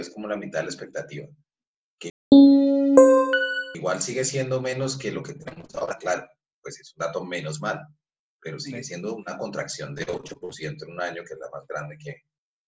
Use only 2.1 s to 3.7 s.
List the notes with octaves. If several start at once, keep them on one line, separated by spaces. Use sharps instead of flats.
C#4
C5
F#6